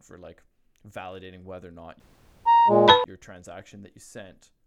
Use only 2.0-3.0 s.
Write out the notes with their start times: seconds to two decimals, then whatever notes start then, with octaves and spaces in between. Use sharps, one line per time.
2.47 A#5
2.68 A#2 G#3
2.88 B4 A5 B5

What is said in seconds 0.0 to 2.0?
for like validating whether or not